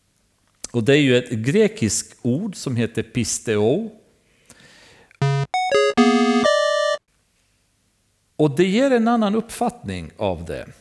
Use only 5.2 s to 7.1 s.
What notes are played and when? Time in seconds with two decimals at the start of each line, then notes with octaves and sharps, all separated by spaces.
5.22 C#3
5.54 F#5
5.72 G#4 C#5
5.97 A#3 B3 G#4
6.44 D5 D#5 D6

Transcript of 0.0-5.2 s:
Och det är ju ett grekiskt ord som heter pisteo.